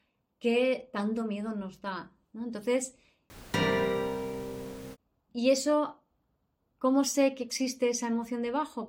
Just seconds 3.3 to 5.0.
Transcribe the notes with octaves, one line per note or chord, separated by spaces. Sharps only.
C3 G3 G4 A#4 D5 A#5